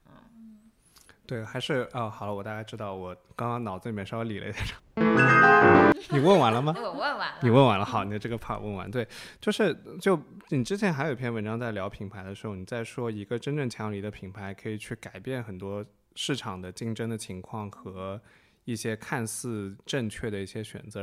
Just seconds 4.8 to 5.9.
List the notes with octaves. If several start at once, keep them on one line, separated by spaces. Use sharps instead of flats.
E3 A3
C3 D#6 F#6 G#6 E7
D#6 G6 A#6 C7
G#4 F5 G5 C6
G2 A#2 C#3 F3
G#3 D4 E4 F4 G4 A4